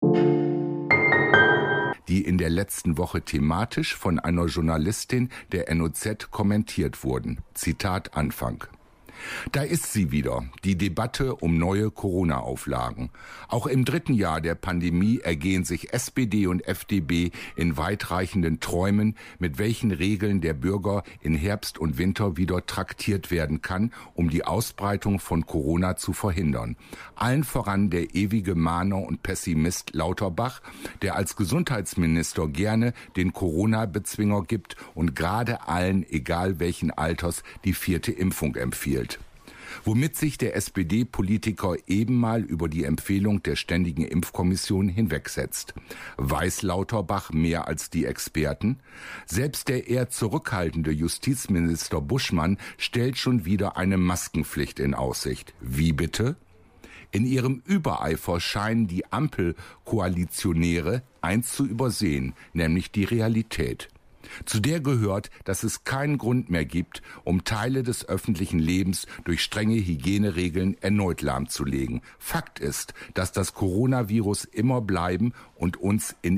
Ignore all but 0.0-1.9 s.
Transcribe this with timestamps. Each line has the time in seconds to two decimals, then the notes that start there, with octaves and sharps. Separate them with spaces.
0.02 D3 F3 A3
0.91 C7
1.12 A#6
1.34 G6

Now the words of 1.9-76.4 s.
die in der letzten Woche thematisch von einer Journalistin der NOZ kommentiert wurden. Zitat Anfang. Da ist sie wieder, die Debatte um neue Corona-Auflagen. Auch im dritten Jahr der Pandemie ergehen sich SPD und FDP in weitreichenden Träumen, mit welchen Regeln der Bürger in Herbst und Winter wieder traktiert werden kann, um die Ausbreitung von Corona zu verhindern. Allen voran der ewige Mahner und Pessimist Lauterbach, der als Gesundheitsminister gerne den Corona-Bezwinger gibt und gerade allen, egal welchen Alters, die vierte Impfung empfiehlt. Womit sich der SPD-Politiker eben mal über die Empfehlung der Ständigen Impfkommission hinwegsetzt. Weiß Lauterbach mehr als die Experten? Selbst der eher zurückhaltende Justizminister Buschmann stellt schon wieder eine Maskenpflicht in Aussicht. Wie bitte? In ihrem Übereifer scheinen die Ampelkoalitionäre eins zu übersehen, nämlich die Realität. Zu der gehört, dass es keinen Grund mehr gibt, um Teile des öffentlichen Lebens durch strenge Hygieneregeln erneut lahmzulegen. Fakt ist, dass das Coronavirus immer bleiben und uns in